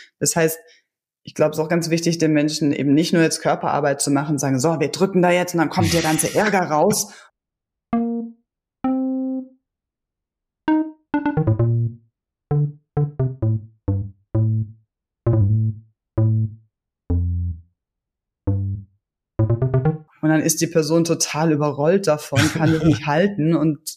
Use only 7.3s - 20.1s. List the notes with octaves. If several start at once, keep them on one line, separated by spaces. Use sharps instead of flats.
A#3
C4
D#4
D4
D4
D#3
A2
A#2
D3
D3
C3
A2
G2
A2
A#2
A2
G2
A2
A2
F2
G2
A2
A#2
C3
C3
D#3